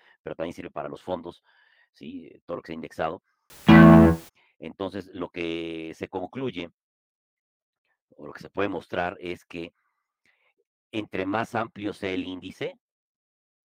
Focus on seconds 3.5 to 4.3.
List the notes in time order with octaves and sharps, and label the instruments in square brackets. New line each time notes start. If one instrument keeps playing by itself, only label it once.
[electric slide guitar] E2 E3 [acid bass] A3